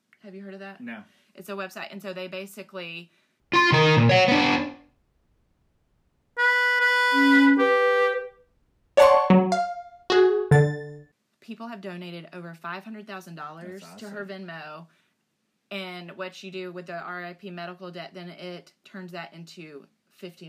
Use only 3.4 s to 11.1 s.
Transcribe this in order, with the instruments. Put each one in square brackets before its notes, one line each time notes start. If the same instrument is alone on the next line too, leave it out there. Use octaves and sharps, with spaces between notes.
[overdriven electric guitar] F4 C6
D#3 A#4
A#2
C#5 F#5
B3 D4
[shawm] B4
B4
[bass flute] C#4
[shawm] G4 [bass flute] B4
[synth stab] C#5 D5 F#5 A5 C6 C#6
F#3
F5
F#4 G#4
D3 A6